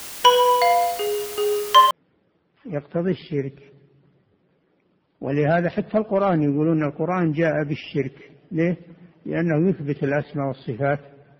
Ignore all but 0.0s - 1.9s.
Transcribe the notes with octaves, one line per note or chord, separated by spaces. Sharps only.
B4 B5
F5
G#4
G#4
D5 C6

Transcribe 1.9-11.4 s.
يقتضي الشرك. ولهذا حتى القرآن يقولون القرآن جاء بالشرك. ليه؟ لأنه يثبت الأسماء والصفات